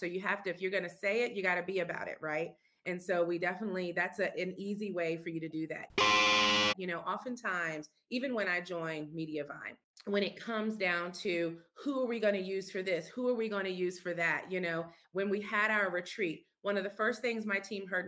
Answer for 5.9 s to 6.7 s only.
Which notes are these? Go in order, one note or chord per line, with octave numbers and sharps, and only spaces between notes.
G#4 C5